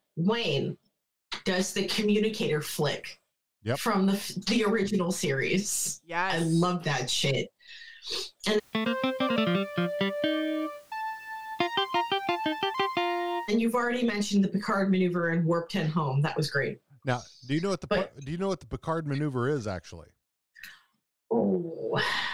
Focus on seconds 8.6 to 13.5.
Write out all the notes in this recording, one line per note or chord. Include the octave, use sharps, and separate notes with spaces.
A3
A#3 C5
C4
C4 D5
A#3 C5
A3 D5
F3
G3
F3
G3
D#4
A5
F4 A#5
G4 C6
F4 A#5
G4 G5
F4 A5
D#4
A5
G4
C6
G4
F4 A#5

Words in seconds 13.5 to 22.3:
then you've already mentioned the Picard maneuver and Warp 10 home. That was great. now. Do you know what the But- do you know what the Picard maneuver is actually? Oh,